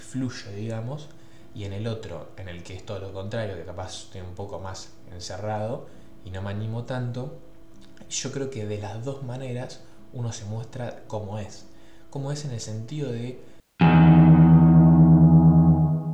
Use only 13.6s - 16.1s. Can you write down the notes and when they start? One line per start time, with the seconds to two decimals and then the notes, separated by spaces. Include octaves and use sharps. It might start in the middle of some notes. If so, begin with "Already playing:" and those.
13.81 E2 D#3